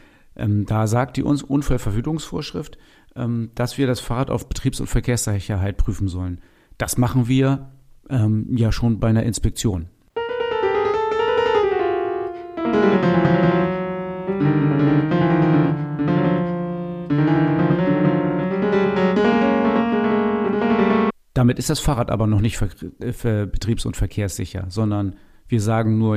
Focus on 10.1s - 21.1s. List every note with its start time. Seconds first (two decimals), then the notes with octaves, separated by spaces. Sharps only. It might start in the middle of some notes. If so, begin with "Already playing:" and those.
10.16 A#4
10.29 B4
10.40 A#4
10.51 A4
10.63 G4
10.74 G#4
10.85 G#4
10.94 A4
11.11 A4
11.19 A#4
11.28 B4
11.37 A#4
11.46 A4
11.55 G#4
11.63 G4
11.71 F#4
11.79 F4
12.57 E4
12.65 A#3
12.73 G#3
12.82 G3
12.92 F#3
13.03 F3
13.14 E3
13.25 F3
13.34 F#3
13.43 F3
13.51 F#3
14.27 G3
14.40 D3
14.45 D#3
14.61 D3
14.71 C#3
14.79 D3
14.87 D#3
15.11 F3
15.21 E3
15.30 D#3
15.42 D#3
15.53 D3
15.65 D3
15.99 D3
16.08 F3
16.17 F#3
16.24 F3
17.10 D3
17.18 D#3
17.27 E3
17.35 D#3
17.47 D#3
17.59 F3
17.70 F3
17.79 F#3
17.87 D3
17.95 D#3
18.04 F3
18.39 F#3
18.51 G3
18.62 G#3
18.72 G3
18.84 G3
18.96 F#3
19.16 G#3
19.25 A#3
19.32 G#3
19.41 C#4
19.65 A3
19.76 A#3
19.92 G#3
20.04 A3
20.10 G#3
20.44 G3
20.53 G#3
20.61 A#3
20.70 A3
20.78 G3
20.90 A3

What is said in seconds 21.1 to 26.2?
Damit ist das Fahrrad aber noch nicht für betriebs- und verkehrssicher, sondern wir sagen nur